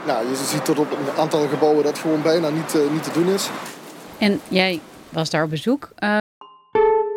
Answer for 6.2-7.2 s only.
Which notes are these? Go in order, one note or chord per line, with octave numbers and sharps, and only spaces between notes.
C6
G#4 A4